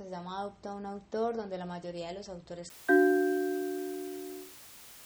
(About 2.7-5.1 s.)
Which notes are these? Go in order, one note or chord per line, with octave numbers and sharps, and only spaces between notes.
D4 F#4 F5 G6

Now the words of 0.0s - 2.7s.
que se llama Adopta un Autor, donde la mayoría de los autores